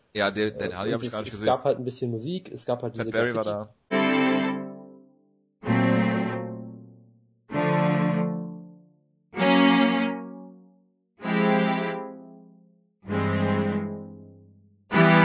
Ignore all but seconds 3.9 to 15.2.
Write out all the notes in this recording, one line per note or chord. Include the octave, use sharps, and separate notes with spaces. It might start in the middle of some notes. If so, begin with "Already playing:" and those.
Already playing: D3 G3 C4 E4 A4
A#2 F#3 A3 C4
D3 F3 A3
F#3 A#3 C#4
F3 G#3 C4 E4 G4
G2 E3 G#3 C4
E3 G3 B3 E4 G4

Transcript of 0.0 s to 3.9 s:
Ja, den, den Äh, Hardy habe ich es, gar nicht es gesehen. gab halt ein bisschen Musik, es gab halt diese Barry war Graffiti, da.